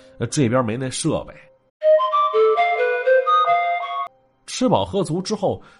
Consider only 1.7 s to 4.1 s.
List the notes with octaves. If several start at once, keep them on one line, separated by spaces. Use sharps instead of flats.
D#5
C6
D6
A4
F5
B4
C5
D#6
F5
C#6